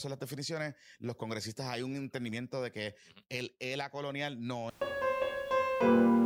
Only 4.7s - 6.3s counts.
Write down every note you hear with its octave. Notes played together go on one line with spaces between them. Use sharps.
C#5
C5
C#5
C5
A#2 G3 A#3 B4